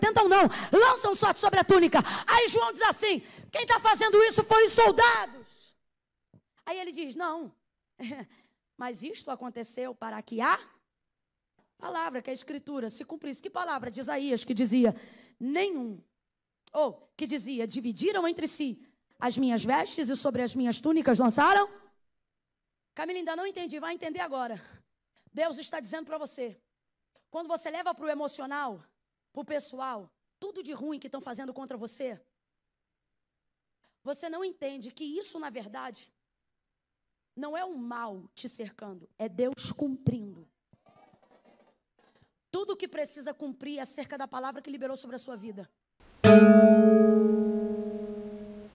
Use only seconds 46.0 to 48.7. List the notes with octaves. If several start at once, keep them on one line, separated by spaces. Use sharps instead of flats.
G#3 A3